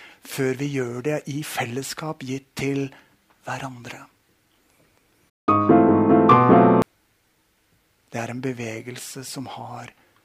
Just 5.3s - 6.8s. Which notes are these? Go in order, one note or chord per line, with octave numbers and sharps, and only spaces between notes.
G#2 C#6 D#6
E3 A3 C4 F4
G#2
E3 A3 C4 F4
B2 C6 D6
F#3 A3 C4 F4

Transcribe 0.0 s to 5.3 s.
før vi gjør det i fellesskap gitt til hverandre.